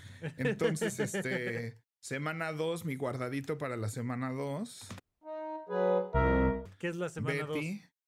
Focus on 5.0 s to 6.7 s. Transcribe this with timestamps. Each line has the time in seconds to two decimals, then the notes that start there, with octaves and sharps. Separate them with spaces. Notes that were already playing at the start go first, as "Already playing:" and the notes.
5.24 D#4
5.69 F#3 G#4 B4
6.14 C2 F2 A#4 E5